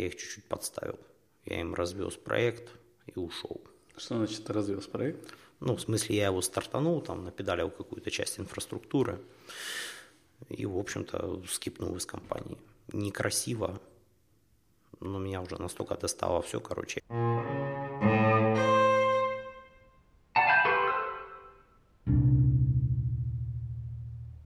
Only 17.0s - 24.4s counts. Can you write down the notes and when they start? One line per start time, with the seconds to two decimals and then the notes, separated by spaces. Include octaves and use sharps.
17.11 A#2
17.42 C#3
18.00 A2
18.55 C5
20.36 D5 F#5 A5
20.47 F5 G#5 A5 B5 G6
20.65 G4 A4 B4 C6 C#6
20.88 C5 E6
22.07 D#1 C2 D4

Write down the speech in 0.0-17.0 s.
я их чуть-чуть подставил. Я им развез проект и ушел. Что значит развез проект? Ну, в смысле, я его стартанул, там, напедалил какую-то часть инфраструктуры и, в общем-то, скипнул из компании. Некрасиво, но меня уже настолько достало все, короче,